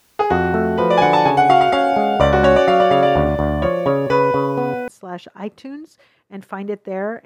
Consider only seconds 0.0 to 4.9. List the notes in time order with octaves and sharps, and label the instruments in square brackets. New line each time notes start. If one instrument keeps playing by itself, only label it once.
[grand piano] G#4
[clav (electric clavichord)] F2 [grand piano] F#4
[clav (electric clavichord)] A3
[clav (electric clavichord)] F3 [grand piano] B4
[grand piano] D5
G#5
[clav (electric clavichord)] D3 [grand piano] F#5
[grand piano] A5
[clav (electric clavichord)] C#3 [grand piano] G#5
[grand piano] F#5
[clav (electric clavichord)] F#4 [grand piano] F5
[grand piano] F5
[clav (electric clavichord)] C#4 [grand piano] F5
[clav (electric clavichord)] G#3
[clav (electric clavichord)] C#2 [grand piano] D5
[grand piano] F#4
[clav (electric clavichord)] C#4 [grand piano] C#5
[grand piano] D5
[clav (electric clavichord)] F#3 [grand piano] F5
[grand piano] D5
[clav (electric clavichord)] C#3 [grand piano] F5
[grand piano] D5
[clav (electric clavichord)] D2
D2
[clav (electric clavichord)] F3 [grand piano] C#5
[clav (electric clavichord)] C#3 [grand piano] C#5
[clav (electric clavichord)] C#3 [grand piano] B4
[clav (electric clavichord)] C#3
B3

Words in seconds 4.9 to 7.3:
slash iTunes and find it there